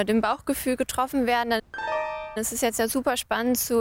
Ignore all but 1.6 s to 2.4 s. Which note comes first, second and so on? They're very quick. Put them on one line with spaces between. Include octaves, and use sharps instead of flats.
G6 A5 A#5 D#5 D6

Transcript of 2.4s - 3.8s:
ist es jetzt ja super spannend zu